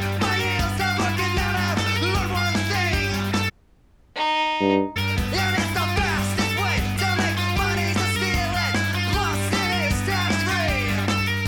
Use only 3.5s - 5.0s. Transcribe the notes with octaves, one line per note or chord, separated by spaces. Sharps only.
D#4
G2